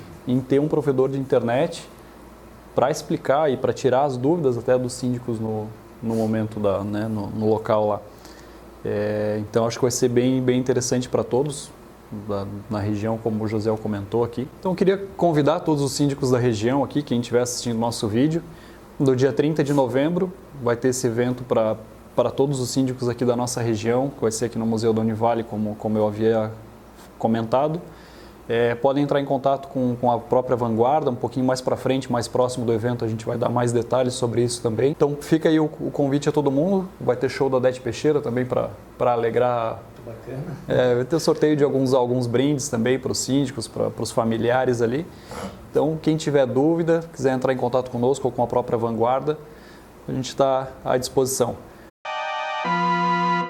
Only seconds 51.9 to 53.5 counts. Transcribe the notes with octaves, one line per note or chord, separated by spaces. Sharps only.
D5 D#5 F#5 G5 A5 A#5
F3 B3 F4 B4 B5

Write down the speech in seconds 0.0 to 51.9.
em ter um provedor de internet para explicar e para tirar as dúvidas até dos síndicos no, no momento da, né, no, no local lá. É, então acho que vai ser bem, bem interessante para todos da, na região, como o José comentou aqui. Então queria convidar todos os síndicos da região aqui, quem estiver assistindo nosso vídeo, no dia 30 de novembro vai ter esse evento para para todos os síndicos aqui da nossa região, que vai ser aqui no Museu do Univale, como, como eu havia comentado. É, podem entrar em contato com, com a própria Vanguarda, um pouquinho mais para frente, mais próximo do evento, a gente vai dar mais detalhes sobre isso também. Então fica aí o, o convite a todo mundo, vai ter show da Odete Peixeira também para alegrar. Bacana. É, vai ter sorteio de alguns, alguns brindes também para os síndicos, para os familiares ali. Então quem tiver dúvida, quiser entrar em contato conosco ou com a própria Vanguarda, a gente está à disposição.